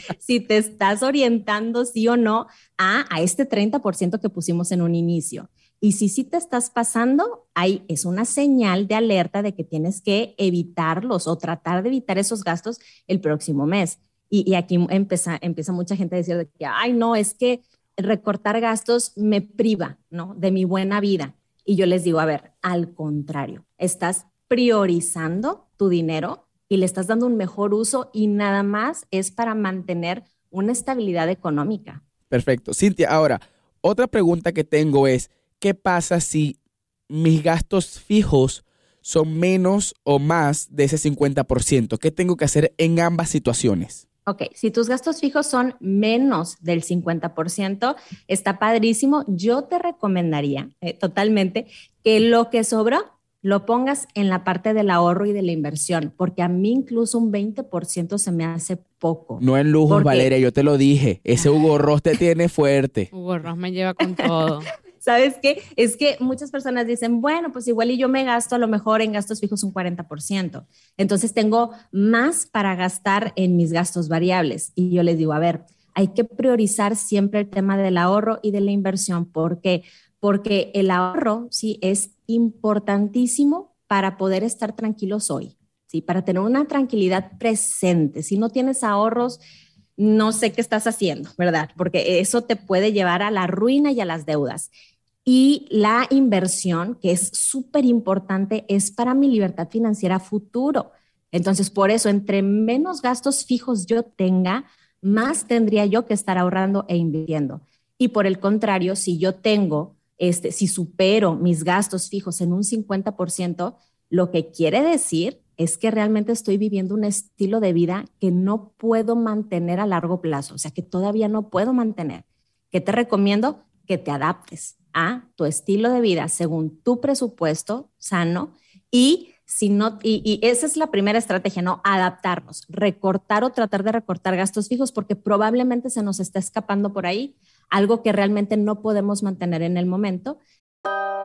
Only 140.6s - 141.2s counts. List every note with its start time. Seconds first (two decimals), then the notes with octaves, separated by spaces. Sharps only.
140.85 G3 D#5 G5